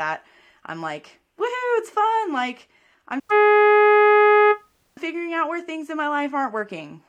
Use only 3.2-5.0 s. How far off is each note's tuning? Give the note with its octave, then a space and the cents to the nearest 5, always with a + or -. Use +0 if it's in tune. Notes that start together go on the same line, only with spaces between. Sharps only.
G#4 +15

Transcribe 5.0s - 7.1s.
figuring out where things in my life aren't working,